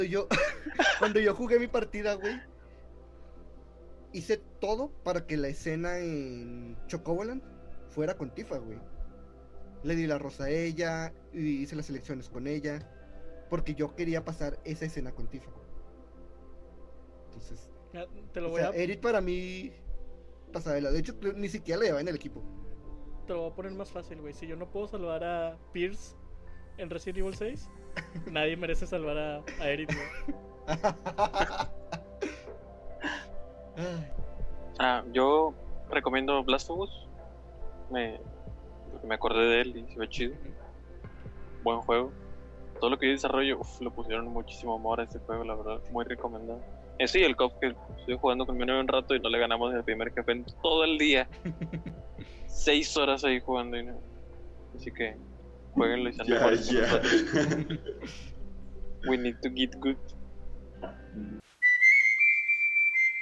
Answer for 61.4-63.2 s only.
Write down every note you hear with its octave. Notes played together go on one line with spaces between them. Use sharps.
B6
C7
C#7
C7
D7
D7
D7
C7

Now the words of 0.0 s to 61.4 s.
yo, cuando yo jugué mi partida, güey, hice todo para que la escena en Chocoboland fuera con Tifa, güey. Le di la rosa a ella, y hice las elecciones con ella, porque yo quería pasar esa escena con Tifa. Entonces, Ya, Te lo o voy sea, a, Eric para mí pasaba de lado. De hecho, ni siquiera le llevaba en el equipo. te lo voy a poner más fácil, güey. Si yo no puedo salvar a Pierce en Resident Evil 6, nadie merece salvar a, a Eric, Ah, yo recomiendo Blasphemous. Me, me acordé de él y se ve chido. Buen juego. Todo lo que yo desarrollo, uf, lo pusieron muchísimo amor a este juego, la verdad. Muy recomendado. Ese y el COP que estoy jugando con mi novio un rato y no le ganamos el primer jefe en todo el día. Seis horas ahí jugando y no. Así que jueguenlo y sean ya. nosotros. We need to get good.